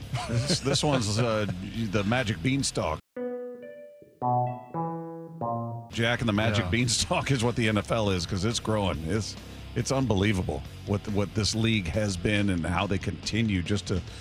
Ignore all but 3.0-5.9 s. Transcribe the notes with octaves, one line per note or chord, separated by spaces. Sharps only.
B3
D5
B2
E5
E3
A#2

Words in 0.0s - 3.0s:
This, this one's uh, the Magic Beanstalk.